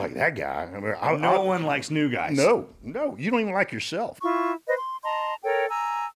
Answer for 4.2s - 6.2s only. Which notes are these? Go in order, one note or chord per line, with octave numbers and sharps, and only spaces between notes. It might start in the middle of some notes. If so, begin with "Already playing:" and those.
E4 F4 C#6
B4 C5 D#5
C6
D#5 A5 A#5 C6
A4 A#4 C#5 G5
G#5 A#5 E6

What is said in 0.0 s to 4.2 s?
like that guy. I mean, I, no I- one likes new guys. no, no, you don't even like yourself.